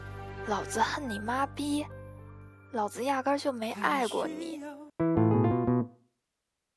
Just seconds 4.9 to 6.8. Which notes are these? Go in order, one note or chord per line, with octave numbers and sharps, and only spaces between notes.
E3 E4
A2 F4
B2 G#4
F4
B2
B2